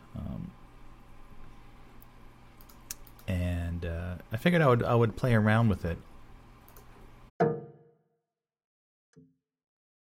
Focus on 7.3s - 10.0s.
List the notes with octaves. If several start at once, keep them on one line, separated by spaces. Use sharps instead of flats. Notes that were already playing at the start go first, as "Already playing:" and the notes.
C#2 F#2 A2 D#3 F#3